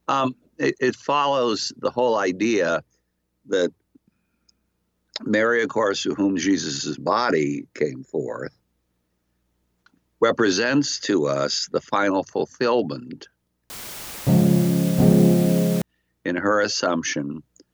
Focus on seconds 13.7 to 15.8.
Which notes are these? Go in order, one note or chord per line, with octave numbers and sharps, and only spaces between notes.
C#3 F3 G#3
C#3 F3 G#3 B3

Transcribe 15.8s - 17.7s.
in her assumption